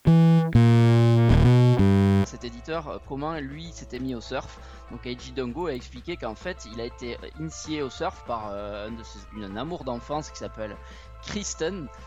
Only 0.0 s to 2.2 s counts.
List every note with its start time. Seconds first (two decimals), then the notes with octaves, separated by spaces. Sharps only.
0.07 E3
0.55 A#2
1.30 D#1
1.44 B2
1.79 G2